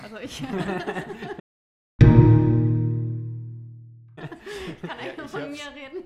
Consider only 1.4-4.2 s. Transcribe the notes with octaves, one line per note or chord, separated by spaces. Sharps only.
A#2 D#3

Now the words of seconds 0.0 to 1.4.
Also ich kann